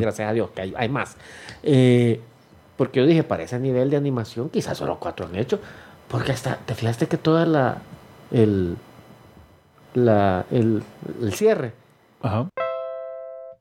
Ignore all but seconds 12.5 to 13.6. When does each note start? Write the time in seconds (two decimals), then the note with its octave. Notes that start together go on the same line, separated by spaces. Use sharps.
12.57 C5 E5